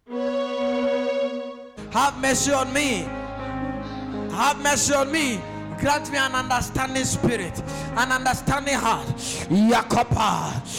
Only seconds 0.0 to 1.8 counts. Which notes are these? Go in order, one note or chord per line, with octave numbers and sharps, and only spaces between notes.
B3 C#5